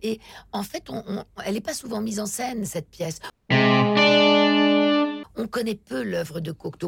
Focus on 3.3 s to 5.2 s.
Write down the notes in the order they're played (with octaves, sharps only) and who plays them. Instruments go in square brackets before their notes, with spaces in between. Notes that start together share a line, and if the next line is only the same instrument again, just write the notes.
[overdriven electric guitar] C3 [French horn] G#3
[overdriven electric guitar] D4 D5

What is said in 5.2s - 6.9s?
On connaît peu l'œuvre de Cocteau.